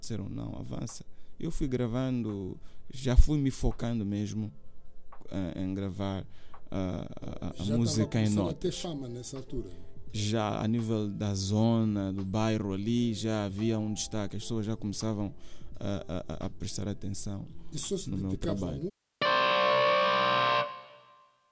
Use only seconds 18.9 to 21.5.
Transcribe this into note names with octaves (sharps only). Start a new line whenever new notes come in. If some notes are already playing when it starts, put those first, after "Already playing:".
C5 D5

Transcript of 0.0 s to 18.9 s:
Disseram, não, avança. Eu fui gravando, já fui me focando mesmo ah, em gravar a, a- a Já música em começando a notas ter fama nessa altura. já a nível da zona, do bairro ali, já havia um destaque, as pessoas já começavam a, a- a prestar atenção. E só se No meu dedicava à trabalho.